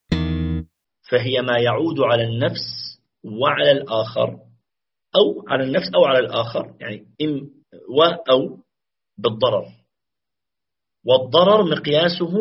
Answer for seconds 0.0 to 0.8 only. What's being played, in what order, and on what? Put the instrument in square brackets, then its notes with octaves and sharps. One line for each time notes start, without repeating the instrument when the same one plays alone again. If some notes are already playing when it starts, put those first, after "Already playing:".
[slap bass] E2 D#3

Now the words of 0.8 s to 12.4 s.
فهي ما يعود على النفس وعلى الآخر أو على النفس أو على الآخر يعني إم و أو بالضرر. والضرر مقياسه